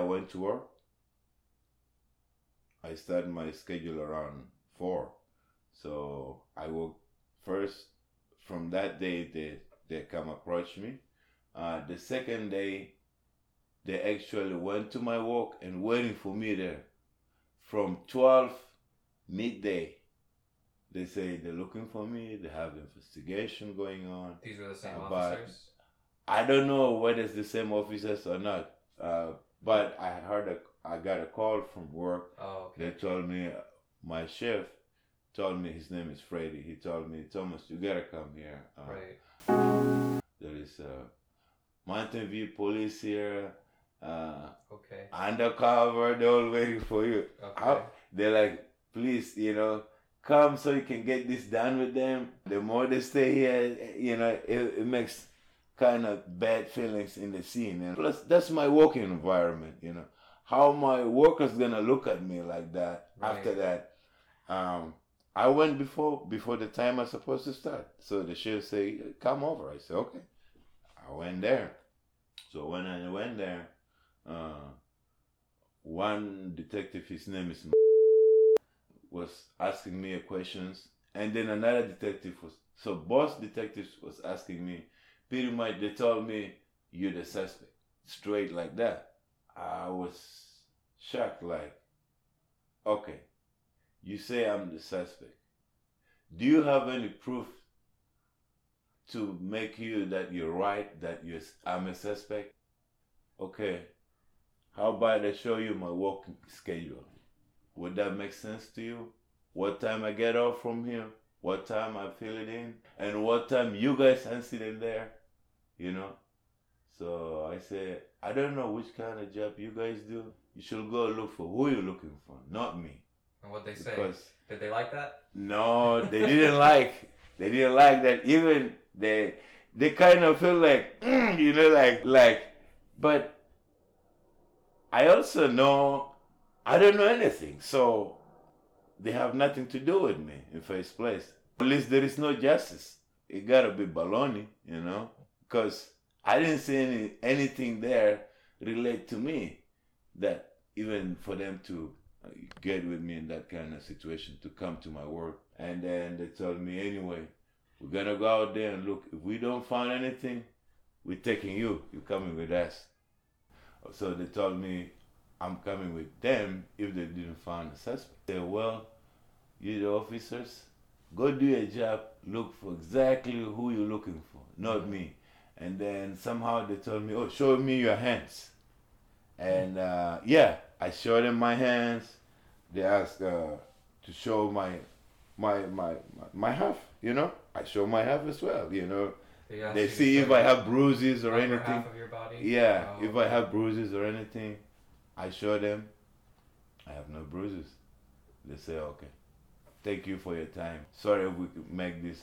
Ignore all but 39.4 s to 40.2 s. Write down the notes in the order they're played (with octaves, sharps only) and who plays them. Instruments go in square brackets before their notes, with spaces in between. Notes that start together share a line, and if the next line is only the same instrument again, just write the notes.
[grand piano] B2 G#3 C#4 F#4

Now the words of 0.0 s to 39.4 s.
went to work. I started my schedule around four. So I woke first from that day they they come approach me. Uh, the second day they actually went to my work and waiting for me there from 12 midday. They say they're looking for me. They have investigation going on. These were the same but- officers? I don't know whether it's the same officers or not. Uh, but I heard a, I got a call from work Oh, they told me, my chef told me his name is Freddy. He told me, Thomas, you gotta come here. Uh, Right.